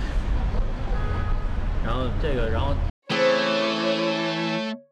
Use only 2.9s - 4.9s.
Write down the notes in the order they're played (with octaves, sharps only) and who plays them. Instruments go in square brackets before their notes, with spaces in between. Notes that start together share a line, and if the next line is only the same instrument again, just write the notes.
[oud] C#3 C4 [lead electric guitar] E3 [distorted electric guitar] A3 [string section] C#5